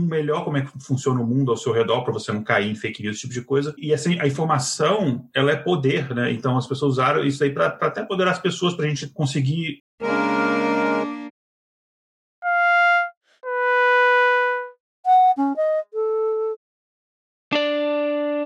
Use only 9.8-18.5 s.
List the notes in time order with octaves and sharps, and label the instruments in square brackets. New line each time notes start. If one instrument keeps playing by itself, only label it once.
[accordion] C#3 G#3 A#4 [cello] A#3 D4
[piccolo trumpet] F5
B4
[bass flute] F#5
C#4
D#5
A4
[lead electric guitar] D4 D5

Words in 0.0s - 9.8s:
melhor como é que funciona o mundo ao seu redor, para você não cair em fake news, esse tipo de coisa. E assim, a informação, ela é poder, né? Então as pessoas usaram isso aí para até poderar as pessoas para a gente conseguir